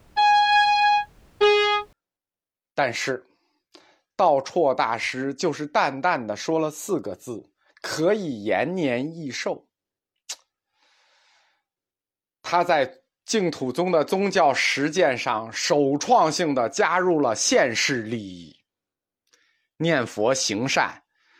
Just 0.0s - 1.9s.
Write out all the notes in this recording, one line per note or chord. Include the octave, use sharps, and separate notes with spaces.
G#5
G#4